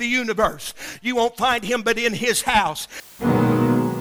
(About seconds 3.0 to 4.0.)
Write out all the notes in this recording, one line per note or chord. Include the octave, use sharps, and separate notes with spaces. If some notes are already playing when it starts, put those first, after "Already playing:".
B2 D#3 F#3 G#3 A#3 B3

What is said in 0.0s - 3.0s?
the universe, you won't find him but in his house.